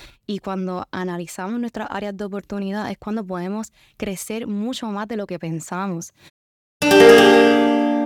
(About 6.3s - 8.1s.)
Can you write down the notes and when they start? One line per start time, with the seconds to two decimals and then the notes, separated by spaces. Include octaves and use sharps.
6.82 D4
6.91 G4
7.00 A#3
7.09 G#4
7.18 G4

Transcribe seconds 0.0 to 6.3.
Y cuando analizamos nuestras áreas de oportunidad es cuando podemos crecer mucho más de lo que pensamos.